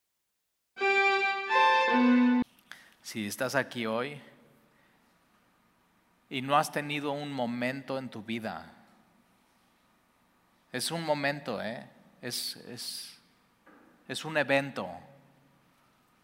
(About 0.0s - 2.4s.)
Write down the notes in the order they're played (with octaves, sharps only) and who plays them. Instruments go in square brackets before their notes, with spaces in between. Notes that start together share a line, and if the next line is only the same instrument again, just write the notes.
[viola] G4 G5
C5 A5
B3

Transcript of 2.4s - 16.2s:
si estás aquí hoy y no has tenido un momento en tu vida, es un momento, ¿eh? es, es, es un evento,